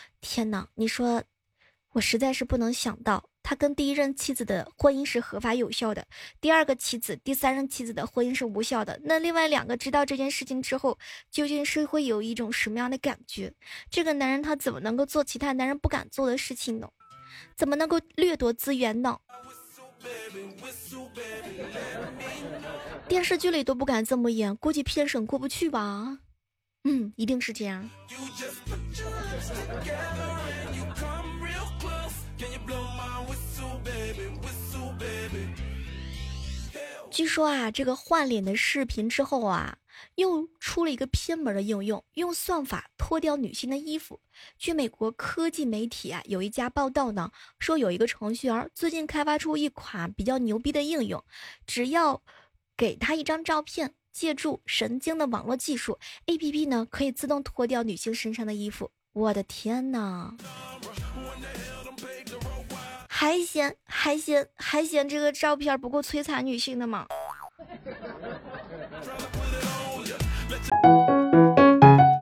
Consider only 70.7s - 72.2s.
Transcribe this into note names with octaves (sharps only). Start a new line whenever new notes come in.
G#5
E3 F#5
C#4
E3
C#4
C#3 G#5
F#5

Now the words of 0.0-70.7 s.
天哪，你说，我实在是不能想到。他跟第一任妻子的婚姻是合法有效的，第二个妻子、第三任妻子的婚姻是无效的。那另外两个知道这件事情之后，究竟是会有一种什么样的感觉？这个男人他怎么能够做其他男人不敢做的事情呢？怎么能够掠夺资源呢？电视剧里都不敢这么演，估计片审过不去吧？嗯，一定是这样。you just forget 据说啊，这个换脸的视频之后啊，又出了一个偏门的应用，用算法脱掉女性的衣服。据美国科技媒体啊，有一家报道呢，说有一个程序员最近开发出一款比较牛逼的应用，只要 给他一张照片，借助神经的网络技术，A P P 呢可以自动脱掉女性身上的衣服。我的天哪！还嫌还嫌还嫌这个照片不够摧残女性的吗？